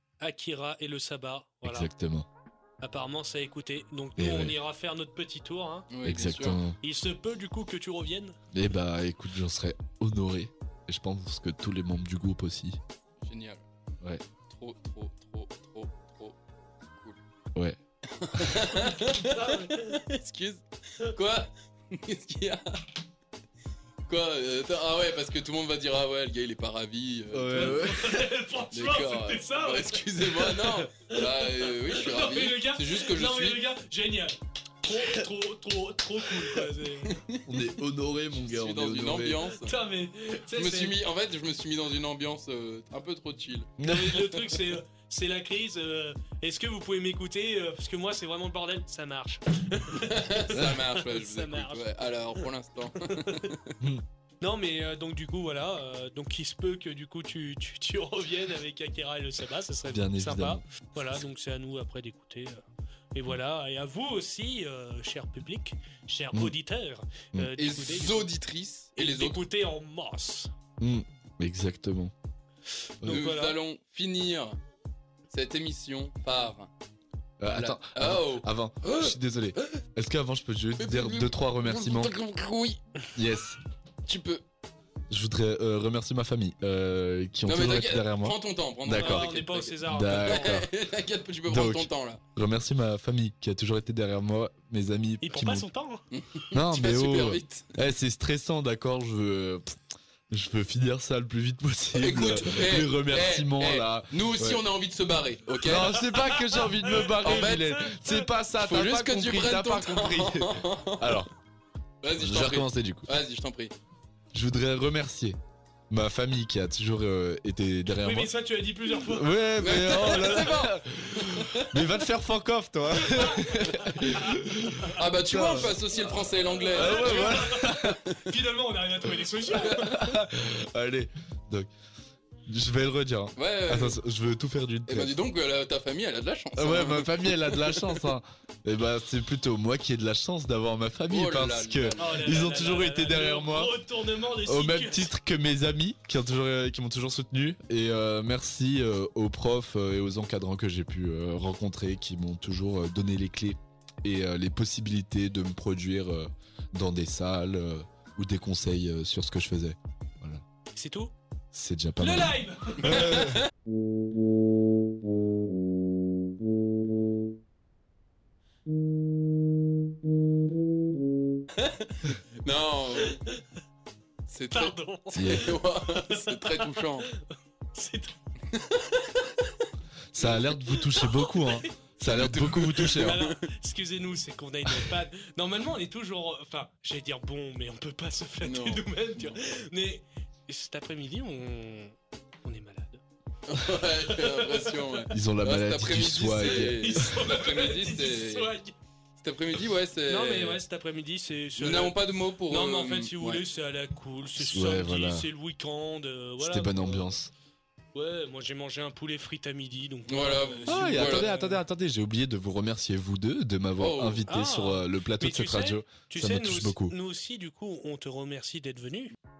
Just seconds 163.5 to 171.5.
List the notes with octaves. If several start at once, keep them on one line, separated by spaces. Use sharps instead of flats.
A2
A2
G#2
F#2
A2
A2
D#3
D#3
E3
C#3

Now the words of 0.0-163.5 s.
Akira et le sabbat. Voilà. Exactement. Apparemment ça a écouté. Donc Et nous on ouais. ira faire notre petit tour. hein. Exactement. Il se peut du coup que tu reviennes. Et bah écoute, j'en serais honoré. Et je pense que tous les membres du groupe aussi. Génial. Ouais. Trop, trop, trop, trop, trop. Ouais. Excuse. Quoi? Qu'est-ce qu'il y a? Quoi? Euh, Ah ouais, parce que tout le monde va dire Ah ouais, le gars il est pas ravi. euh, Franchement D'accord. c'était ça. Bon, ouais. Excusez-moi, non. Bah, euh, oui, je suis Non, ravi. mais le gars- C'est juste que je non mais suis. le gars, génial. Trop, trop, trop, trop cool quoi. On est honoré, mon Je suis dans une ambiance. Putain mais Je me suis mis, en fait, je me suis mis dans une ambiance euh, un peu trop chill. Non, mais le truc c'est c'est la crise. euh, Est-ce que vous pouvez m'écouter euh, Parce que moi c'est vraiment le bordel. Ça marche. Ça marche, ouais, je vous Ça écoute, marche. ouais. Alors, pour l'instant. Non mais euh, donc du coup voilà. euh, donc il se peut que du coup tu, tu, tu reviennes avec Akira et le sabbat. Ça serait Bien sympa. évidemment. Voilà donc c'est à nous après d'écouter. euh, et voilà, et à vous aussi, euh, cher public, chers Mm. auditeurs, Mm. euh, Et les auditrices et les autres. d'écouter en masse. Mm, exactement. Donc Nous voilà. allons finir cette émission par. Euh, la- attends, avant, Oh avant, je suis désolé. Est-ce qu'avant je peux juste Mais- dire mais- deux trois remerciements? Oui, Yes. tu peux. Je voudrais euh, remercier ma famille euh, qui ont Non, toujours été derrière moi. prends ton temps. Prends ton D'accord. temps, Ah, on n'est pas au César. D'accord. t'inquiète. Tu peux prendre Donc. ton temps là. Remercier ma famille qui a toujours été derrière moi, mes amis. Il prend pas son temps. hein. Non Tu mais vas super oh, vite. eh, c'est stressant, d'accord. Je veux, je veux finir ça le plus vite possible. Écoute, eh, les remerciements eh, eh, là. Nous aussi, Ouais. on a envie de se barrer, ok Non, c'est pas que j'ai envie de me barrer, En fait. C'est pas ça. Faut T'as juste pas que tu compris. prennes ton pas temps. compris. Alors, Vas-y, je je vais t'en prie. recommencer du coup. Vas-y, je t'en prie. Je voudrais remercier ma famille qui a toujours euh, été derrière Oui, moi. mais ça, tu l'as dit plusieurs fois. Ouais, mais oh là là. Mais va te faire fuck off, toi. Ah bah tu vois, on peut associer le français et l'anglais. Ah ouais. Finalement, on arrive à trouver des solutions. Allez, donc. Je vais le redire. hein. Ouais, ouais. Attends, je veux tout faire d'une Eh ben traite. dis donc, euh, ta famille, elle a de la chance. Ah ouais, hein. ma famille, elle a de la chance. Hein. Et bah, c'est plutôt moi qui ai de la chance d'avoir ma famille Oh là parce là que Oh là Ils ont toujours été derrière moi. Au même titre que mes amis qui ont toujours, euh, qui m'ont toujours soutenu. Et euh, merci euh, aux profs et aux encadrants que j'ai pu euh, rencontrer qui m'ont toujours donné les clés et euh, les possibilités de me produire euh, dans des salles euh, ou des conseils euh, sur ce que je faisais. C'est tout? C'est déjà pas Le mal. live